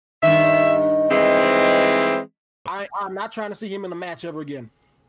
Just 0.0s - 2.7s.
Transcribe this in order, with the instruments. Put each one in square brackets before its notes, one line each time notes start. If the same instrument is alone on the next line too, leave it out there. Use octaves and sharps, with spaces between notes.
[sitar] G2 D#3 [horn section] E5
[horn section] E3 G#3 C4